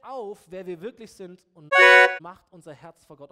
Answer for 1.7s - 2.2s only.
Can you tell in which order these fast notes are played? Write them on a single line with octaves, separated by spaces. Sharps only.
C#5 F#5 F#4 B4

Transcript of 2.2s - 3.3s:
macht unser Herz vor Gott